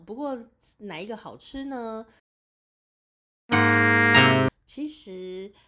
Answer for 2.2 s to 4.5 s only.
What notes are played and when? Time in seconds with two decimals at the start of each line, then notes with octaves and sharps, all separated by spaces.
3.52 G#2 A#3 F#5
4.14 C3 E5 A#5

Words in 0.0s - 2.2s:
不过哪一个好吃呢？